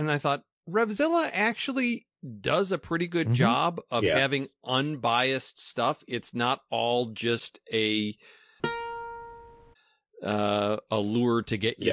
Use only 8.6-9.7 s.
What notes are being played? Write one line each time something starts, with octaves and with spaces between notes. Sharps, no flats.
A#4